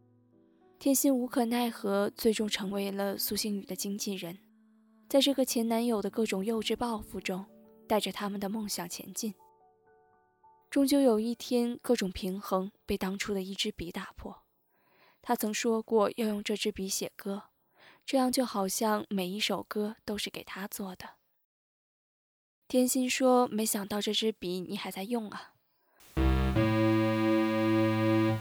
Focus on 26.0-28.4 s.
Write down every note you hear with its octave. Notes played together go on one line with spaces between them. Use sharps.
C2
A2